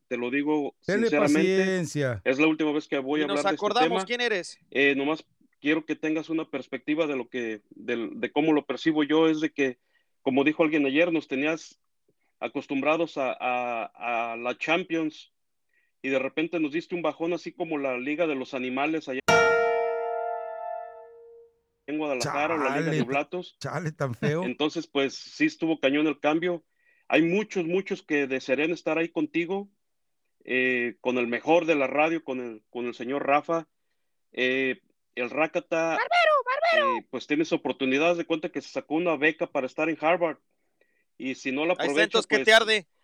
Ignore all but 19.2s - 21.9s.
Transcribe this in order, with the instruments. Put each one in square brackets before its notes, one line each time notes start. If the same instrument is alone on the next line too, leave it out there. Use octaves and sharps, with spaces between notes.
[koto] A#4 [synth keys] E5 F5 A5